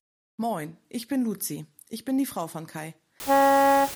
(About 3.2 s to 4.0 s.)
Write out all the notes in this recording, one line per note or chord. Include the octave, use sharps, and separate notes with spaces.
C#4